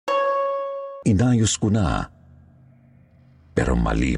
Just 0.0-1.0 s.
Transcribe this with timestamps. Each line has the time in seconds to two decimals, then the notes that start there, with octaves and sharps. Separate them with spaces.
0.08 C#5